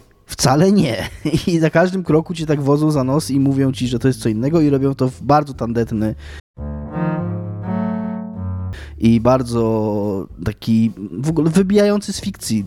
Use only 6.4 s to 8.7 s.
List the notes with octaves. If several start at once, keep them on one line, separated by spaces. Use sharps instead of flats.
D2
D#3 F3
G#2
F#3 A3
F#2